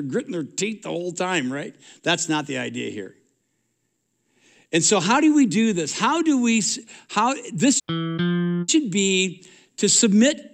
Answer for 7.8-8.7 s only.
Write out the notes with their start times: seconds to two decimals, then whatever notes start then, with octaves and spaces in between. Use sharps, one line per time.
7.89 E3
8.19 F3